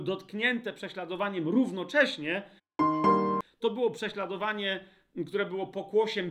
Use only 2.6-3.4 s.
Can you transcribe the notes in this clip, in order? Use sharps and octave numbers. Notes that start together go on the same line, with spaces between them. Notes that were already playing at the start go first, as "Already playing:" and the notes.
D#3 C6
G3 A#3 C6